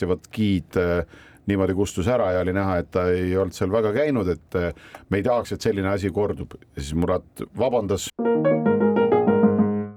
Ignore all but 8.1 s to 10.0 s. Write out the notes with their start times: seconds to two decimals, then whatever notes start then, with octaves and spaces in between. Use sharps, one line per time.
8.19 A#3
8.25 A#4
8.35 D#3
8.45 C#5
8.51 A#3
8.65 G#2 A#4
8.80 G#3 A#4
8.96 A#1 A#4
9.12 A#1 G#4
9.27 G#2 A#4
9.43 G#2
9.59 G#2